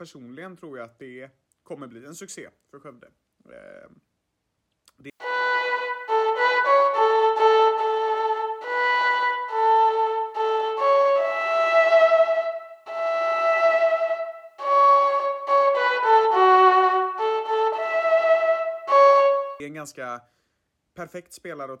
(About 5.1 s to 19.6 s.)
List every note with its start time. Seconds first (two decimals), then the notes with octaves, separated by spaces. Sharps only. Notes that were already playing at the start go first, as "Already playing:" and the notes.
5.24 B4
6.09 A4
6.38 B4
6.67 C#5
6.96 A4
7.38 A4
7.80 A4
8.66 B4
9.51 A4
10.37 A4
10.79 C#5
11.22 E5
12.92 E5
14.63 C#5
15.48 C#5
15.77 B4
16.05 A4
16.34 F#4
17.19 A4
17.47 A4
17.77 E5
18.89 C#5